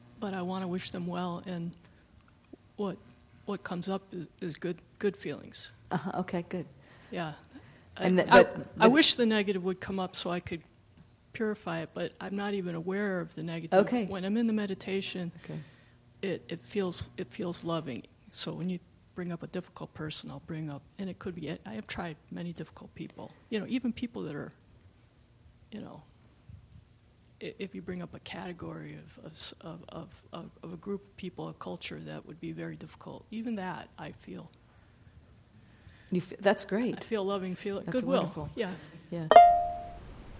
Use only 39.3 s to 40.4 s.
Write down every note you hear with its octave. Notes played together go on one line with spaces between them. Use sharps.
D#5 F5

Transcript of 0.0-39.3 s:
but I want to wish them well, and what what comes up is, is good good feelings. Uh-huh. Okay, good. Yeah, and the, but, I, I, wish the negative would come up so I could purify it, but I'm not even aware of the negative. Okay. When I'm in the meditation, okay. it, it feels it feels loving. So when you bring up a difficult person, I'll bring up, and it could be. I have tried many difficult people. You know, even people that are, you know, if you bring up a category of, of, of, of, of a group of people, a culture that would be very difficult, even that I feel F- that's great. I feel loving, feel goodwill. Wonderful. Yeah. Yeah.